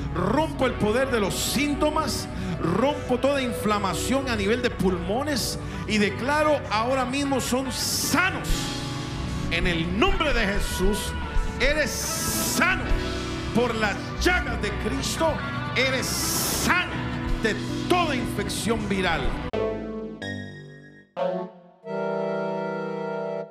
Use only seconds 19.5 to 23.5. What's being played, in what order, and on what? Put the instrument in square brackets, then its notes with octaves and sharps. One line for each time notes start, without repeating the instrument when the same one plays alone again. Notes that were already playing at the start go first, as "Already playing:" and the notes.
[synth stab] A1 G#2 A3
G1 G#6 A#6
F3 F#3 A3
[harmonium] E3 G3 A#4 E5